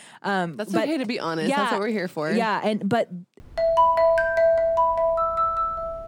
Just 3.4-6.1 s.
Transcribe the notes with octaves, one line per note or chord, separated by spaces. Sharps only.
E5
B5
E5
G6
E5
E5
B5
E5
E6
E6
E6
E5